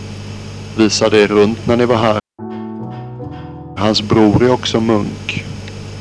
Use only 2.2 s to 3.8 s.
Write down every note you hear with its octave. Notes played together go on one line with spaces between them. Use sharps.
A2 A3 F#4
B1 B2 F#3
E2 D3 B3